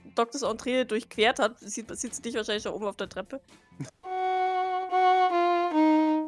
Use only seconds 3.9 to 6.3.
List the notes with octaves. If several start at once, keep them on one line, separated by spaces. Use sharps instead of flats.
F#4
F#4
F4
D#4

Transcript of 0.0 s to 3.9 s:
Doc das Entree durchquert hat, sieht, sieht sie dich wahrscheinlich da oben auf der Treppe.